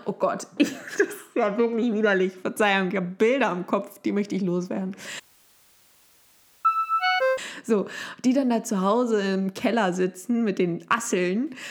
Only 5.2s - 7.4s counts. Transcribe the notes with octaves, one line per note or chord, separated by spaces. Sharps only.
E6
F#5
C5